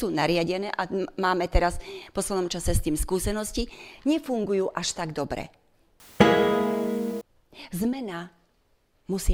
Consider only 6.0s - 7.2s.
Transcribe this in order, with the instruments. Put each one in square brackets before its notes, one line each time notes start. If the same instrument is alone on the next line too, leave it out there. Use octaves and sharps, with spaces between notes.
[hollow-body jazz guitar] G#3 A#3 E4 G#4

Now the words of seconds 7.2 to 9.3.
Zmena musí